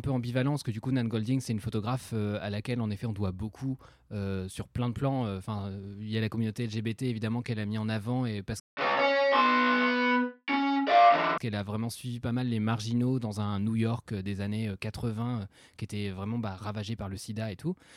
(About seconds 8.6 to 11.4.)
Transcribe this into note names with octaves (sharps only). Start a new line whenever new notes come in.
C#3 B4
C#5 G#5
B3 C6
C#4
D5 F5
D3 E3